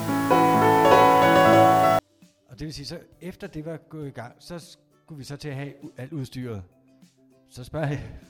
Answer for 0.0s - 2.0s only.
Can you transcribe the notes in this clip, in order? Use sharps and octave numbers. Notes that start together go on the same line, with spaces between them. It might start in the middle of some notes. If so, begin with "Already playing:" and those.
Already playing: A2 E3 E4
C#4
E3 F#4 B4
A2
A4
E4
C#5
F#4 B4
C#4
E3 C#5 F#5
C#5
A2 E5
C#5 F#5
E4
E5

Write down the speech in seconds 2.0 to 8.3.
Og det vil sige, så efter det var gået i gang, så skulle vi så til at have alt udstyret. Så spørger jeg,